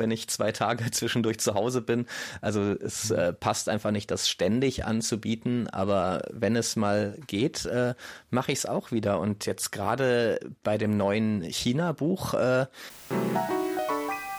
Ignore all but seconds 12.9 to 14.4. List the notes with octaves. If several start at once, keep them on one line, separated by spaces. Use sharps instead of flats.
C3 E3 F#3 G3 A3
E5 F#5 G#5 A#5
D#4 E4 F#4
D#5 F#5
D4 A4 B5 C#6
G5 D6 B6 D#7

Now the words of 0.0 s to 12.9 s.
wenn ich zwei Tage zwischendurch zu Hause bin. Also es äh, passt einfach nicht, das ständig anzubieten, aber wenn es mal geht, äh, mache ich es auch wieder. Und jetzt gerade bei dem neuen China-Buch äh,